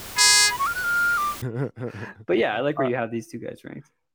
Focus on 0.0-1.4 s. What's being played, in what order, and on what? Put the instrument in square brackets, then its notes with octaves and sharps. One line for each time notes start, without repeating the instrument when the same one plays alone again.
[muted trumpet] G#4 [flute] B5
[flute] B5
C#6
F6
F#6
F6
D6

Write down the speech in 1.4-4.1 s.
but yeah, I like where you have these two guys ranked.